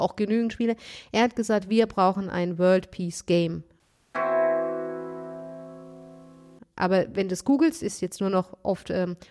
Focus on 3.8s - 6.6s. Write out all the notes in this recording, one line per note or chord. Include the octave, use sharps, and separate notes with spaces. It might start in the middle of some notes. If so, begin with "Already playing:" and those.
E3 C4 E4 F#4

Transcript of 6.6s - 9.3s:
Aber wenn du es googelst, ist jetzt nur noch oft ähm,